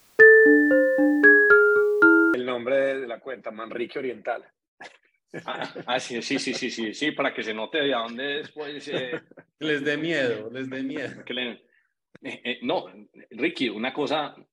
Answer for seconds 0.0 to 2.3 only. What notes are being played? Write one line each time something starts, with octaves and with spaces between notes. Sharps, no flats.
A4 A6
D4
C5
D4
G#4 G#6
G#4 F6
G#4
E4 F6